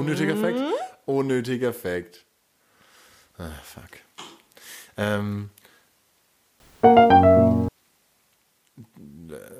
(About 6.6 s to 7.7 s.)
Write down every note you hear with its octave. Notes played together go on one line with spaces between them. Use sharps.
A#3 F#5
F5
F#2 G5
E5
A#2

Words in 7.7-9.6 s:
äh,